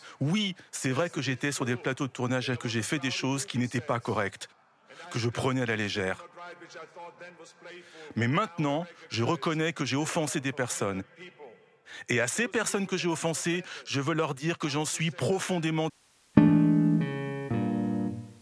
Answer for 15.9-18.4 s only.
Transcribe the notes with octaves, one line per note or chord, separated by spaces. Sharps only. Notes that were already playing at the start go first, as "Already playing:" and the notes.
E3 G#3 A3 D4
C#3
G2 A#2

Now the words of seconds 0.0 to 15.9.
Oui, c'est vrai que j'étais sur des plateaux de tournage et que j'ai fait des choses qui n'étaient pas correctes, que je prenais à la légère. Mais maintenant, je reconnais que j'ai offensé des personnes. Et à ces personnes que j'ai offensées, je veux leur dire que j'en suis profondément